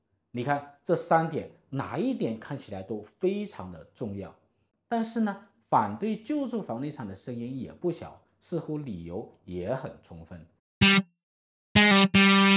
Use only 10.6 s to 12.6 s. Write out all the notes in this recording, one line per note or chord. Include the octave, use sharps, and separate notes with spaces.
G3
G#3
G3
G3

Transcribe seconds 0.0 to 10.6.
你看这三点哪一点看起来都非常的重要，但是呢，反对救助房地产的声音也不小，似乎理由也很充分。